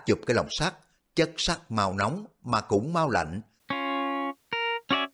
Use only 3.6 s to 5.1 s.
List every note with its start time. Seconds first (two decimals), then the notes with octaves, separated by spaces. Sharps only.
3.70 C#4 F4
4.53 A#4
4.91 C#4 F#4 D5 E5 G#5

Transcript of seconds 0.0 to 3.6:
chụp cái lồng sắt, chất sắt mau nóng mà cũng mau lạnh,